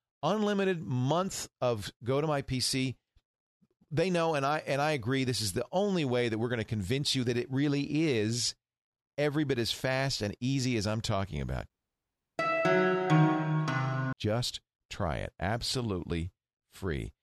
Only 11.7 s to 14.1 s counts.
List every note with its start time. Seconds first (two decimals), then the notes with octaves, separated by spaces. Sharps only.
12.39 E5
12.65 F#3
13.10 D#3
13.68 C3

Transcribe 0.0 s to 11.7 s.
Unlimited month of go to my PC. They know, and I and I agree. This is the only way that we're going to convince you that it really is every bit as fast and easy as I'm talking about.